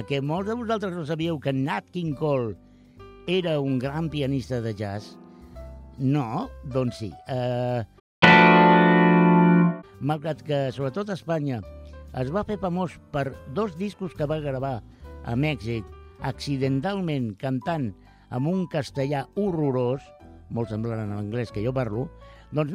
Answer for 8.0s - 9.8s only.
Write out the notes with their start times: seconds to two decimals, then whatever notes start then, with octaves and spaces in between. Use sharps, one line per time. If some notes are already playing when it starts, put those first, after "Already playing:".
8.23 F3 A3 D4 F#4 B4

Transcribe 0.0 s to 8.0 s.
que molts de vosaltres no sabíeu que Nat King Cole era un gran pianista de jazz. No? Doncs sí. Eh,